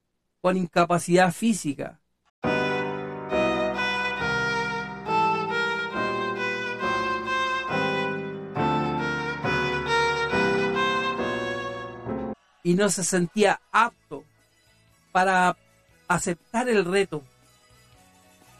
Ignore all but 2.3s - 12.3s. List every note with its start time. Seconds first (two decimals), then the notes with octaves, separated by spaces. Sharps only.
2.44 F#2 D3 G3 B3 D#4 B4
3.31 C2 B2 F#3 B3 E4 D#5
3.76 B4
4.19 C2 C3 D#3 A#4
5.06 G#2 E3 G3 A4
5.51 A#4
5.93 B1 A#2 G3 B3 D#4 C5
6.38 B4
6.81 A#1 A2 F#3 C5
7.26 C5
7.68 G#2 D#3 G3 C4 B4
8.56 D2 D3 F3 A3 C4 A4
9.00 A#4
9.44 D2 C#3 F#3 B3 B4
9.88 A#4
10.31 C2 C3 E3 G3 A#3 B4
10.75 C5
11.18 A#1 A#2 F#3 B3 D#4 C#5
12.06 C#2 C#3 F#3 A3 C4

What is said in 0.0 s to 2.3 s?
con incapacidad física,